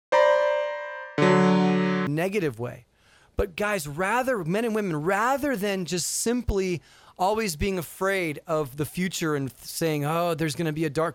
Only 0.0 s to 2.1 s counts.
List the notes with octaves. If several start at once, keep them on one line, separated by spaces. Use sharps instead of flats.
C5 D5 A#5 B5
D3 F#3